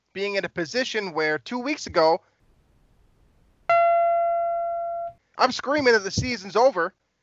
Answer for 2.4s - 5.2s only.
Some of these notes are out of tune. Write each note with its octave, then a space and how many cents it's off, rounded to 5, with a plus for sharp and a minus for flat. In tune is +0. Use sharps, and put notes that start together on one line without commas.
F5 -40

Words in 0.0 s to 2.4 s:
being in a position where two weeks ago